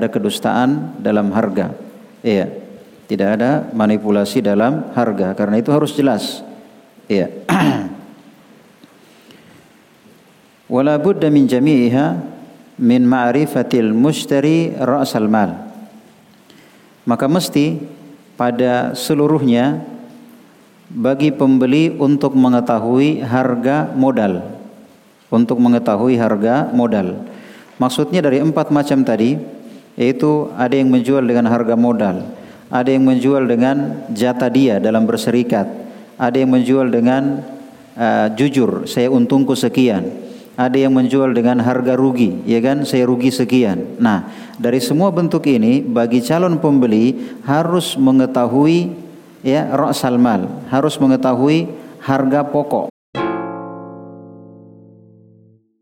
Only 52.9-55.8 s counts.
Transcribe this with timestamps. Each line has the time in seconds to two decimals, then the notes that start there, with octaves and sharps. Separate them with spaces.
53.15 A2 F3 C#4 E5